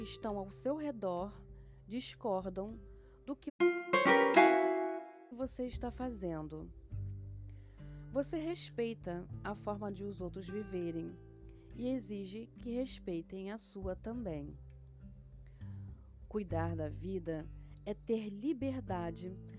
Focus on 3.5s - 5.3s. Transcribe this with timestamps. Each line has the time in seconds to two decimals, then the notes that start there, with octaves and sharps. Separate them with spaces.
3.60 F4
3.93 C5 C#5
4.05 C#4 G4 A#4 B4
4.36 E4 F#4 F5 G#5